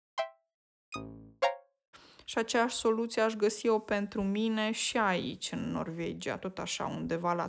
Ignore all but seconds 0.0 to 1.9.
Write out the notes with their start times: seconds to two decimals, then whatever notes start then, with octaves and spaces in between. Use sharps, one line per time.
0.18 E5 G5 C6
0.92 A1 D#6 D#7
1.42 C5 C#5 F5 G5 A#5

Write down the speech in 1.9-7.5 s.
Și aceeași soluție aș găsi-o pentru mine și aici, în Norvegia, tot așa, undeva la